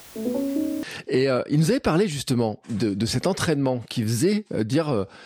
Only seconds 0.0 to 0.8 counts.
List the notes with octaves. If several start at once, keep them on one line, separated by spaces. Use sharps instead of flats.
A3
B3
C#4
D#4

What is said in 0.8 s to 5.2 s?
Et euh, il nous avait parlé justement de, de cet entraînement qui faisait euh, dire,